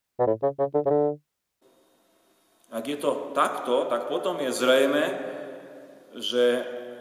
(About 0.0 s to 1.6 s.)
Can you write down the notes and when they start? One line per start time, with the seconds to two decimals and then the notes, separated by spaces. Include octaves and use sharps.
0.20 B2
0.27 A2
0.43 C#3
0.59 C#3
0.75 D3
0.86 C#3
0.90 D3